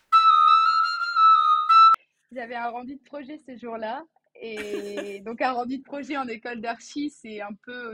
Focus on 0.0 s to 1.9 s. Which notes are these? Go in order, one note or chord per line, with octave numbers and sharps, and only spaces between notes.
E6
D#6
E6
F6
F6
F6
E6
D#6
E6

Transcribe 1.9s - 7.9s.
j'avais un rendu de projet ce jour-là. Et donc, un rendu de projet en école d'archi, c'est un peu